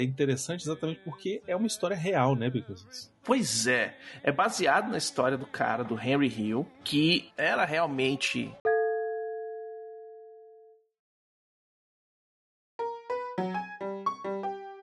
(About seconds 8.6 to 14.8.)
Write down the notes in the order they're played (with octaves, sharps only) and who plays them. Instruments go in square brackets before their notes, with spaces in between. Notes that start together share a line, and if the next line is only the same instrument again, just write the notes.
[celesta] A4 F5 G#6
[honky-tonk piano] A#4
B4
F#3
G#5
G3
C#6
G3
G4